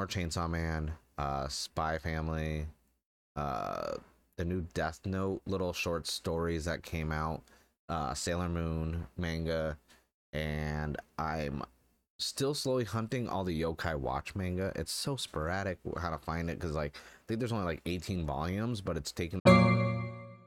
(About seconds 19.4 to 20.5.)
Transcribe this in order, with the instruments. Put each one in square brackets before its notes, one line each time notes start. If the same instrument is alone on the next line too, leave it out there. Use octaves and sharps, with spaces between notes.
[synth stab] F2 A#2 F#3 C#5 D6 C7